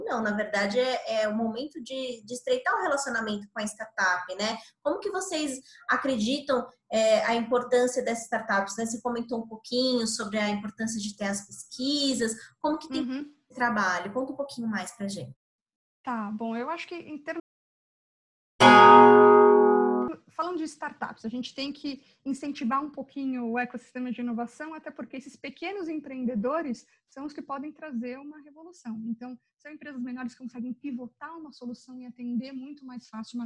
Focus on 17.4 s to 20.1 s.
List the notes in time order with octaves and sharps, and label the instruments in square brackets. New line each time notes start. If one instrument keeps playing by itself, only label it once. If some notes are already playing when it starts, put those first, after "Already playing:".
[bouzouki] B2 G#3 G#5 A#5